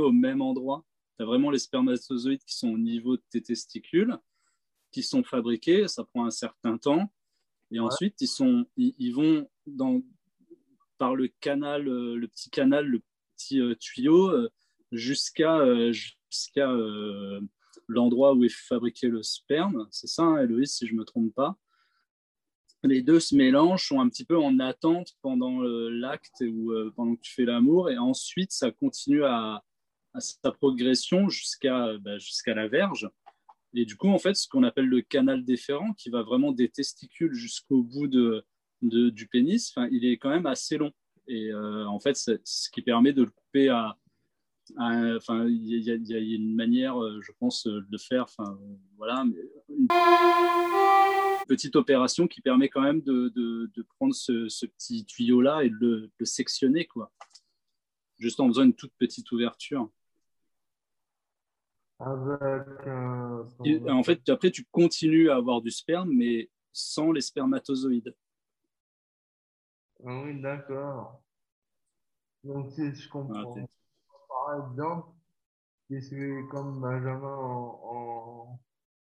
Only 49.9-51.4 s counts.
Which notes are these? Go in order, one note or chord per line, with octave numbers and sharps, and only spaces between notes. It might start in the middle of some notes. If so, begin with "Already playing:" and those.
Already playing: F4
G4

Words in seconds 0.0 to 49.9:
au même endroit. Tu as vraiment les spermatozoïdes qui sont au niveau de tes testicules, qui sont fabriqués, ça prend un certain temps. Et ensuite, ils, sont, ils, ils vont dans, par le canal, euh, le petit canal, le petit euh, tuyau, euh, jusqu'à euh, l'endroit où est fabriqué le sperme. C'est ça, hein, Héloïse, si je ne me trompe pas. Les deux se mélangent, sont un petit peu en attente pendant l'acte ou euh, pendant que tu fais l'amour, et ensuite ça continue à, sa progression jusqu'à bah, la verge. Et du coup, en fait, ce qu'on appelle le canal déférent, qui va vraiment des testicules jusqu'au bout de, du pénis, il est quand même assez long. Et euh, en fait, ce qui permet de le couper à. Enfin, il y, a- une manière, euh, je pense, euh, de le faire. Enfin, voilà, une